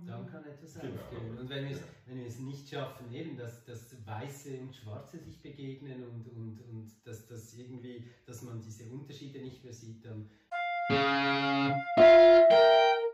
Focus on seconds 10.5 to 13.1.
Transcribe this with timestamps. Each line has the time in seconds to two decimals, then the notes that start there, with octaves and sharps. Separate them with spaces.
10.52 F5
10.90 C#3
11.98 F4 E5
12.51 A#4 G5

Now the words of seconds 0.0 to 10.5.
Dann kann etwas genau. aufgehen. Und wenn wir, es, ja. wenn wir es nicht schaffen, eben, dass, dass Weiße und Schwarze sich begegnen und, und, und dass, dass, irgendwie, dass man diese Unterschiede nicht mehr sieht, dann